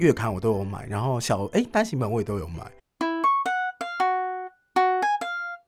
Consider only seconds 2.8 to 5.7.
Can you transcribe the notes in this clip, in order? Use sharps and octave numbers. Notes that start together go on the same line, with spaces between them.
E4
C#6
F#5
F5
F#4
F#4
G#5
F5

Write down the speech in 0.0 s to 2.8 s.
月刊我都有买，然后小哎、单行本我也都有买。